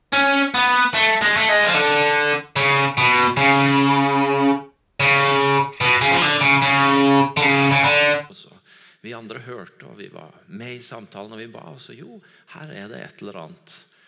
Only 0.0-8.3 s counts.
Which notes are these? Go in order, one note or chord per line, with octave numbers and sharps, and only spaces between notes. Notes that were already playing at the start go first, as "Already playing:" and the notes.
C#4
B3
A3
G#3
A3
G#3
F3
D3
C#3
B2
C#3
C#3
B2
C#3
F3
D3
C#3
C#3
D3
C#3
C#3
D3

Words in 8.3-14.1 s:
også. Vi andre hørte, og vi var med i samtalen, og vi ba. Og så jo, her er det et eller annet.